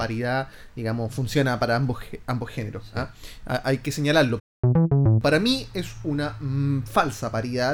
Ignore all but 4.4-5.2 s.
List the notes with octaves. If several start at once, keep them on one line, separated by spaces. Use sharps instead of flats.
B2
E3
C#3
A2